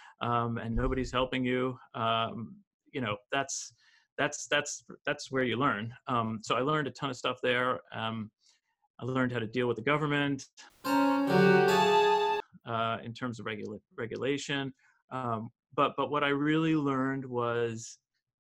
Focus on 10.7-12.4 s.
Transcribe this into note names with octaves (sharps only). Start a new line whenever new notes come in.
C#4 C5 A5 A#5
D3 F#3 F#4 G4
G#4 C#5 E5 F5 A5